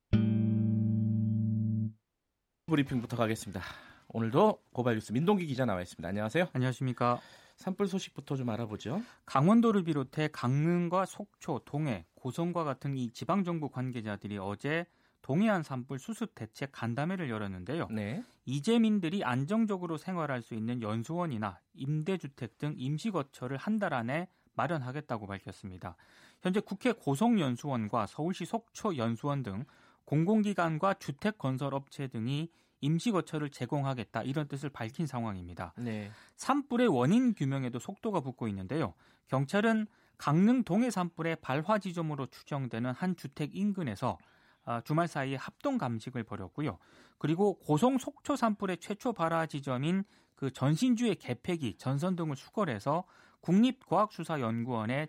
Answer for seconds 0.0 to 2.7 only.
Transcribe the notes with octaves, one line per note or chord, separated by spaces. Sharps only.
A2 G3